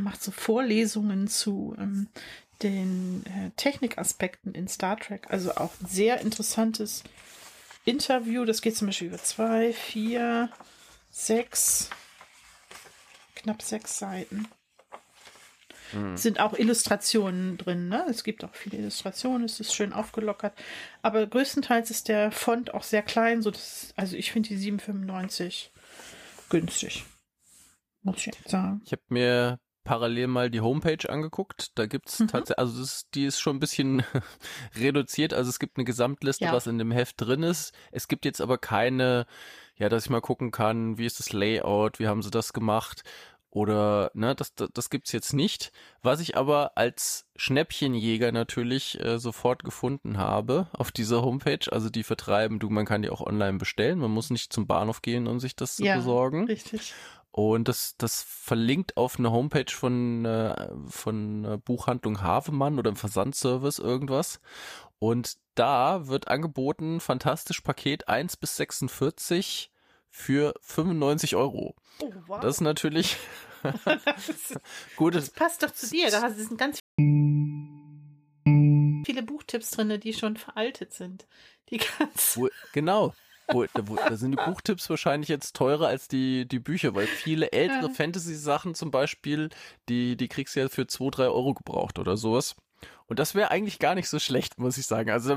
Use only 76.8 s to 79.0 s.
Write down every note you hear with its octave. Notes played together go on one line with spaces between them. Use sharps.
D3
D3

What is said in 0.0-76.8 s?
macht so Vorlesungen zu ähm, den äh, Technikaspekten in Star Trek. Also auch ein sehr interessantes Interview. Das geht zum Beispiel über zwei, vier, sechs, knapp sechs Seiten. Mhm. Sind auch Illustrationen drin, ne? Es gibt auch viele Illustrationen, es ist schön aufgelockert. Aber größtenteils ist der Font auch sehr klein, so dass, also ich finde die 7,95 günstig. Muss ich jetzt sagen. Ich habe mir parallel mal die Homepage angeguckt. Da gibt's mhm. tatsächlich, also das, die ist schon ein bisschen reduziert. Also es gibt eine Gesamtliste, ja. was in dem Heft drin ist. Es gibt jetzt aber keine, ja, dass ich mal gucken kann, wie ist das Layout, wie haben sie das gemacht oder ne, das, das, das gibt's jetzt nicht. Was ich aber als Schnäppchenjäger natürlich äh, sofort gefunden habe auf dieser Homepage, also die vertreiben, du, man kann die auch online bestellen, man muss nicht zum Bahnhof gehen, um sich das ja, zu besorgen. Richtig. Und das, das verlinkt auf eine Homepage von, äh, von Buchhandlung Havemann oder im Versandservice irgendwas. Und da wird angeboten, fantastisch Paket 1 bis 46 für 95 Euro. Oh, wow. Das ist natürlich gut. Das passt doch zu dir. Da sind ganz